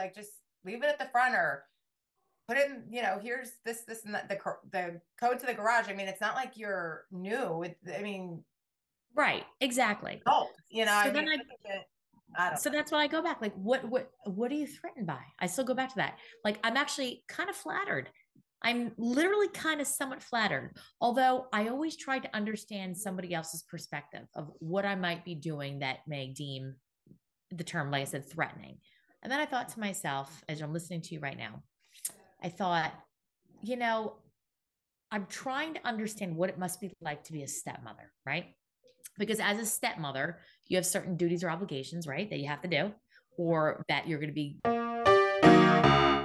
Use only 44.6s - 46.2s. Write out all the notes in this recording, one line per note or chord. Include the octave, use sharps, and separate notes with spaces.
A#3
G4 D5
D#3 F#3 A#3 D#4
C#2